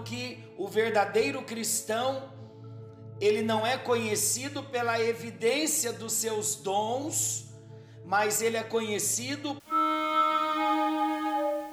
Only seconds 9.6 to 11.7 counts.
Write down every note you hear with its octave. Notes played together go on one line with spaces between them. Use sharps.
D#4 E6
G#5
G#5
D5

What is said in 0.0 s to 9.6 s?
que o verdadeiro cristão ele não é conhecido pela evidência dos seus dons, mas ele é conhecido